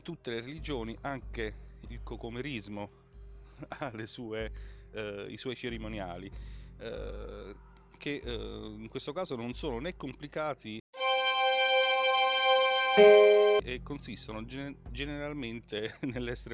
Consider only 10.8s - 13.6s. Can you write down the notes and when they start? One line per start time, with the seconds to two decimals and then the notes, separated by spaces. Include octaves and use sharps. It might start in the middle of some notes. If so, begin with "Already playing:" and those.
10.97 C5 G5
12.97 G#3